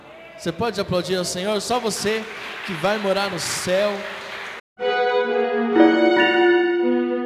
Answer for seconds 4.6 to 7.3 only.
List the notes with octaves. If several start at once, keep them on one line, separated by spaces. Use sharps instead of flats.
G#4 B4 F#5
A#3 G#4
E4 F4 D5 F#5
F4 A6 F7
B3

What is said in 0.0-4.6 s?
Você pode aplaudir ao Senhor? Só você que vai morar no céu.